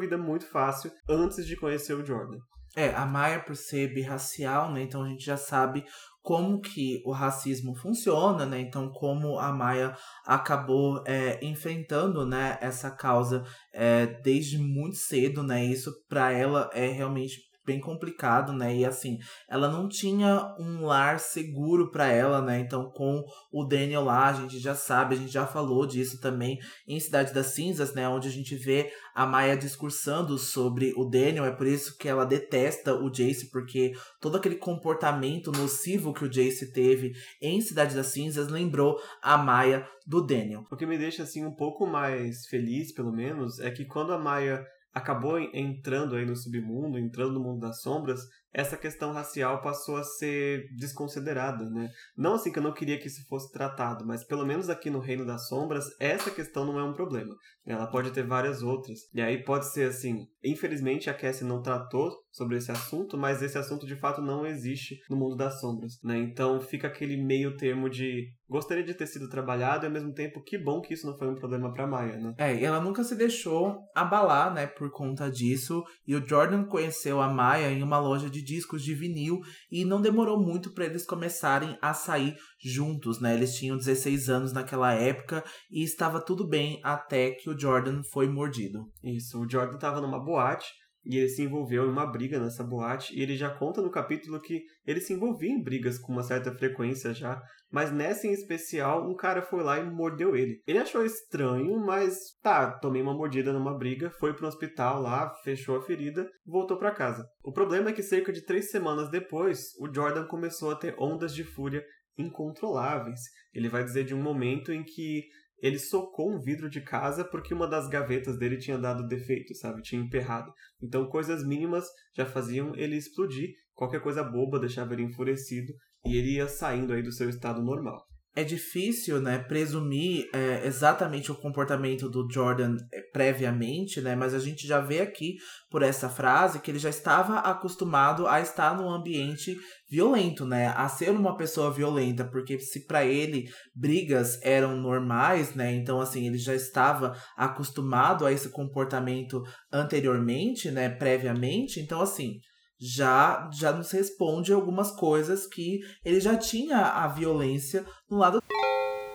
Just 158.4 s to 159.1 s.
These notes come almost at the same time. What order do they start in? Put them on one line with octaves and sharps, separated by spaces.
G#4 A5 G5 C5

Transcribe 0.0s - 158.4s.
vida muito fácil antes de conhecer o Jordan. É, a Maia por ser birracial, né, então a gente já sabe como que o racismo funciona, né? Então, como a Maia acabou é, enfrentando, né, essa causa é, desde muito cedo, né? Isso para ela é realmente bem complicado, né? E assim, ela não tinha um lar seguro para ela, né? Então, com o Daniel lá, a gente já sabe, a gente já falou disso também em Cidade das Cinzas, né? Onde a gente vê a Maya discursando sobre o Daniel. É por isso que ela detesta o Jace, porque todo aquele comportamento nocivo que o Jace teve em Cidade das Cinzas lembrou a Maya do Daniel. O que me deixa assim um pouco mais feliz, pelo menos, é que quando a Maya acabou entrando aí no submundo, entrando no mundo das sombras, essa questão racial passou a ser desconsiderada, né? Não assim que eu não queria que isso fosse tratado, mas pelo menos aqui no Reino das Sombras, essa questão não é um problema. Ela pode ter várias outras. E aí pode ser assim, infelizmente a Cassie não tratou sobre esse assunto, mas esse assunto de fato não existe no mundo das sombras, né? Então fica aquele meio termo de gostaria de ter sido trabalhado e ao mesmo tempo que bom que isso não foi um problema para Maya, né? É, e ela nunca se deixou abalar, né, por conta disso. E o Jordan conheceu a Maya em uma loja de discos de vinil e não demorou muito para eles começarem a sair juntos, né? Eles tinham 16 anos naquela época e estava tudo bem até que o Jordan foi mordido. Isso, o Jordan estava numa boate e ele se envolveu em uma briga nessa boate, e ele já conta no capítulo que ele se envolvia em brigas com uma certa frequência já, mas nessa em especial, um cara foi lá e mordeu ele. Ele achou estranho, mas tá, tomei uma mordida numa briga, foi pro hospital lá, fechou a ferida, voltou para casa. O problema é que cerca de três semanas depois, o Jordan começou a ter ondas de fúria incontroláveis. Ele vai dizer de um momento em que ele socou um vidro de casa porque uma das gavetas dele tinha dado defeito, sabe? Tinha emperrado. Então coisas mínimas já faziam ele explodir, qualquer coisa boba deixava ele enfurecido e ele ia saindo aí do seu estado normal é difícil, né, presumir é, exatamente o comportamento do Jordan é, previamente, né, mas a gente já vê aqui por essa frase que ele já estava acostumado a estar num ambiente violento, né, a ser uma pessoa violenta, porque se para ele brigas eram normais, né, então assim ele já estava acostumado a esse comportamento anteriormente, né, previamente, então assim já já nos responde algumas coisas que ele já tinha a violência no lado